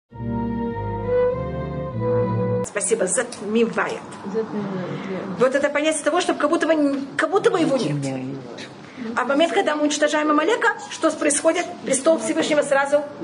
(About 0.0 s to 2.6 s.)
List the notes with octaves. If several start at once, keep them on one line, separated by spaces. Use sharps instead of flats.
C2 A#2 G3 A#4
G#1 G#2 F3
B4
D2 C3 F3 C5
A#1 A2 F#3 B4